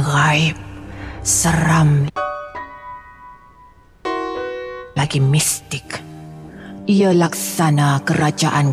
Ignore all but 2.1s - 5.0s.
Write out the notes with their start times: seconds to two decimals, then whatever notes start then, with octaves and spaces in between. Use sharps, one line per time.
2.16 D5 F#5 C#6 D#6 F#6
2.55 B5 A#6
4.05 E4 F#4 A#4 C6
4.35 B4 F#6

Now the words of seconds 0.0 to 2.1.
gaib seram